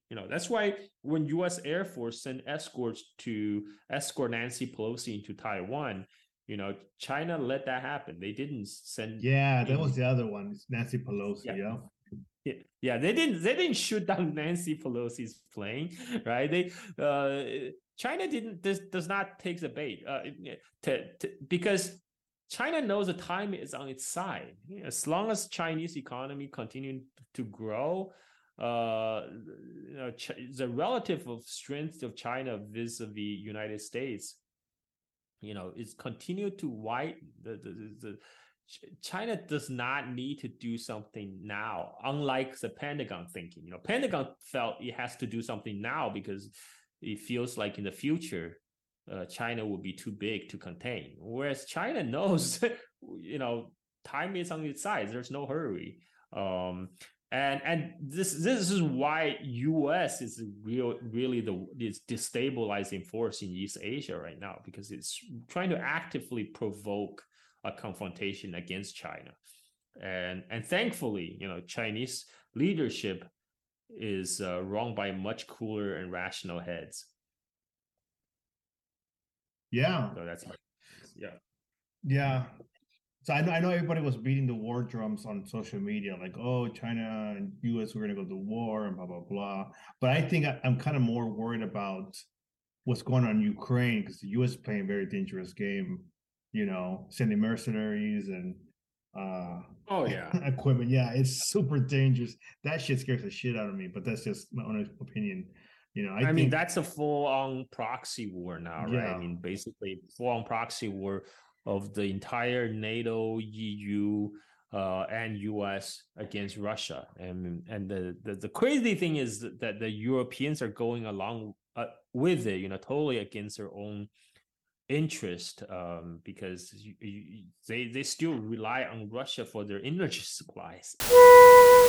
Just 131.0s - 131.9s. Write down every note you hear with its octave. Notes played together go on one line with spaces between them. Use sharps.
B4